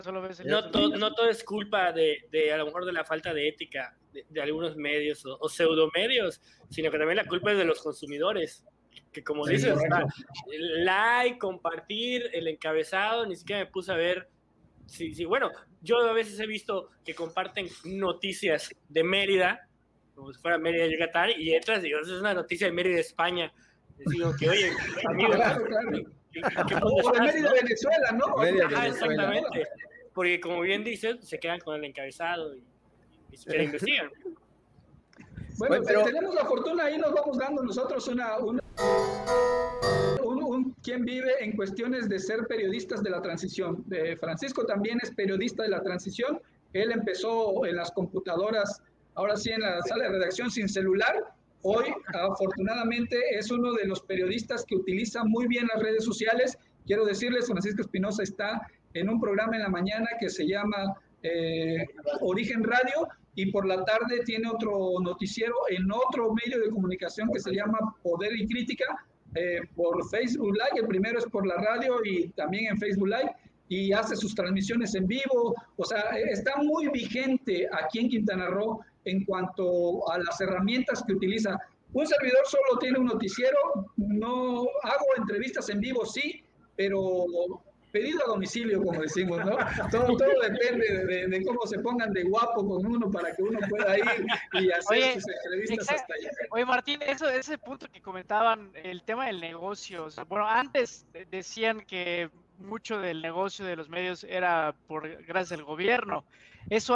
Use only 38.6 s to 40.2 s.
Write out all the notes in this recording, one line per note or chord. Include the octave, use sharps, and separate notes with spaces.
G3 G#3 A4 B4 D#5 E5
C5 F#5
B3 A#4 E5 C6
D2 G2 C5 D5 A#5 D6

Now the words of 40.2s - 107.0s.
un, un, quien vive en cuestiones de ser periodistas de la transición. De Francisco también es periodista de la transición. Él empezó en las computadoras, ahora sí en la sala de redacción sin celular, Hoy, afortunadamente, es uno de los periodistas que utiliza muy bien las redes sociales. Quiero decirles, Francisco Espinosa está en un programa en la mañana que se llama eh, Origen Radio y por la tarde tiene otro noticiero en otro medio de comunicación que se llama Poder y Crítica eh, por Facebook Live. El primero es por la radio y también en Facebook Live y hace sus transmisiones en vivo. O sea, está muy vigente aquí en Quintana Roo en cuanto a las herramientas que utiliza. Un servidor solo tiene un noticiero, no hago entrevistas en vivo, sí, pero pedido a domicilio, como decimos, ¿no? Todo, todo depende de, cómo se pongan de guapo con uno para que uno pueda ir y hacer sus entrevistas hasta allá. Oye, Martín, eso, ese punto que comentaban, el tema del negocio, bueno, antes decían que mucho del negocio de los medios era por gracias al gobierno. ¿Eso